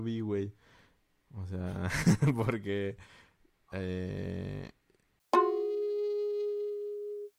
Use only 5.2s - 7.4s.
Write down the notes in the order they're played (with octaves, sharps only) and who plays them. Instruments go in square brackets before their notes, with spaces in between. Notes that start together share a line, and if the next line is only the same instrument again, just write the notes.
[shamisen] F4 F#4 [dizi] G#4